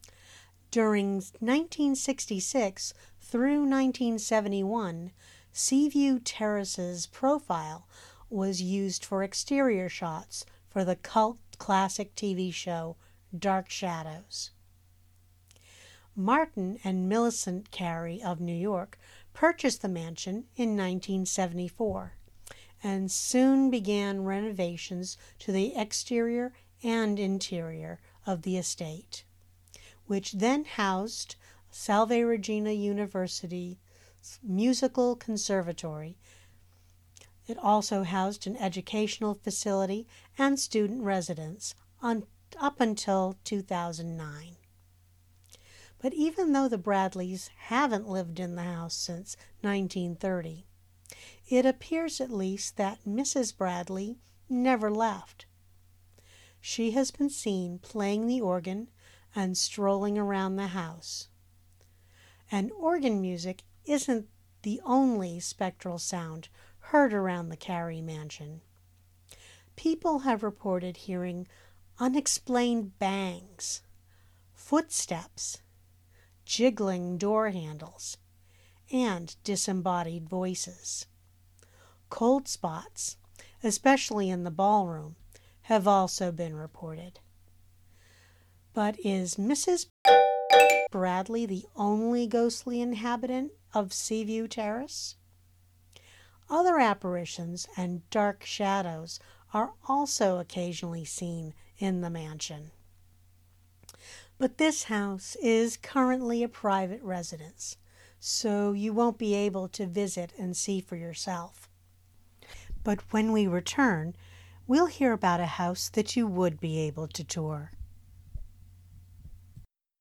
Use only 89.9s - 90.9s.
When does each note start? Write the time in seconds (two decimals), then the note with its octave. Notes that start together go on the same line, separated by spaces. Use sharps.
90.05 B4 D5 G5
90.50 B4 D5 G5
90.60 E7
90.70 D7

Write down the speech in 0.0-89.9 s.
During 1966 through 1971, Seaview Terrace's profile was used for exterior shots for the cult classic TV show Dark Shadows. Martin and Millicent Carey of New York purchased the mansion in 1974 and soon began renovations to the exterior and interior of the estate, which then housed Salve Regina University Musical Conservatory it also housed an educational facility and student residence on, up until 2009. But even though the Bradleys haven't lived in the house since 1930, it appears at least that Mrs. Bradley never left. She has been seen playing the organ and strolling around the house. And organ music isn't the only spectral sound heard around the Carey mansion. People have reported hearing unexplained bangs, footsteps, jiggling door handles, and disembodied voices. Cold spots, especially in the ballroom, have also been reported. But is Mrs.